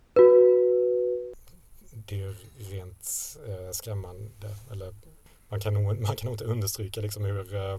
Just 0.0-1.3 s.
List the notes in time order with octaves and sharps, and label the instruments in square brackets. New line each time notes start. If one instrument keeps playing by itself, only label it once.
[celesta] F#4 B4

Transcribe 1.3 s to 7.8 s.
det är rent skrämmande. Eller man kan nog, man kan nog inte understryka liksom hur,